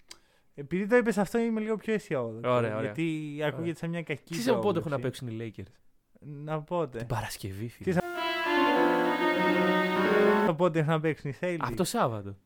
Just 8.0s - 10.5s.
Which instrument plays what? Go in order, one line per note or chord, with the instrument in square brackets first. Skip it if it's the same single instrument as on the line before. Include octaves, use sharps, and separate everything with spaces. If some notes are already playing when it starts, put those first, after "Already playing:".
Already playing: [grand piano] F4
[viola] E4
[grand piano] D4 [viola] F4
[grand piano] C#4
B3
[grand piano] F3 [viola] E4
[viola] D#4
[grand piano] F3
F#3
F3
F#3
[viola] D#4
[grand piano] G3 [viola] F#4
[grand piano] G#3
G#3
A3